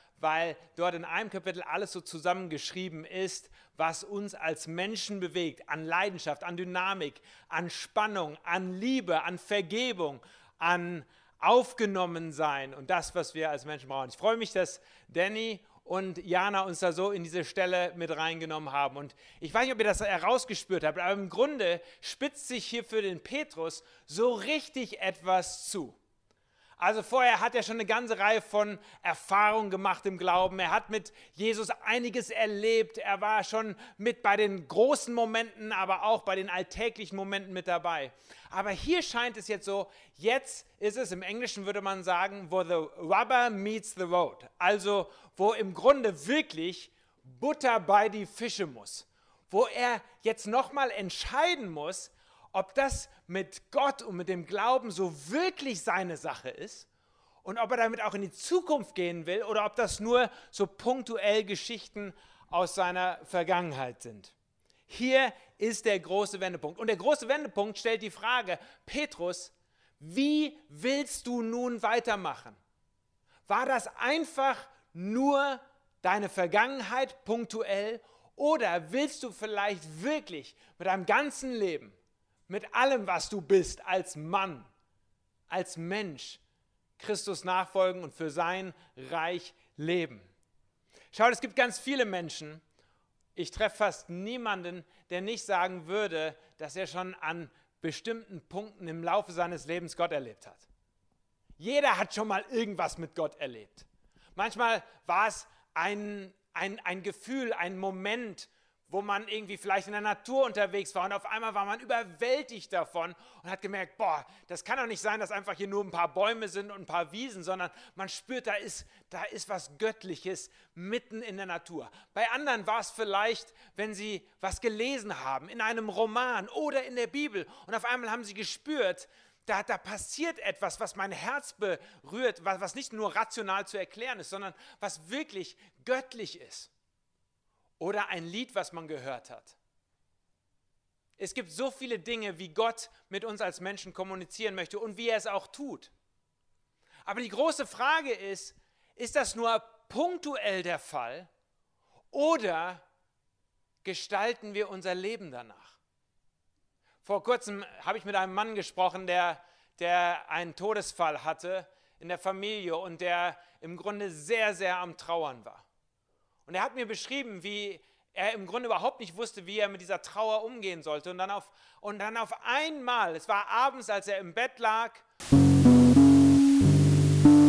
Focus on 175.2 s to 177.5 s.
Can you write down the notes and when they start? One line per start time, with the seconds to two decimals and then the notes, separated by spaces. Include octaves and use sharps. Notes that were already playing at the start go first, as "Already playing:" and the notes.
175.32 F#2 C#3 C#4
175.65 B3
175.96 C#4
176.61 G2 D3
177.25 D4